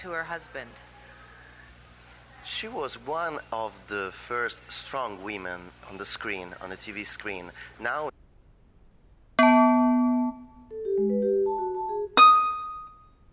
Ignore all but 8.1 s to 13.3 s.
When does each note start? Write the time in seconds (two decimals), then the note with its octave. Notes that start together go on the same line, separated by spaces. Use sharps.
9.39 B3 A5
10.71 A4
10.85 G4
10.98 G#3
11.09 B4
11.22 G4
11.46 A5
11.58 F#4
11.75 A5
11.89 G#4
12.17 D#6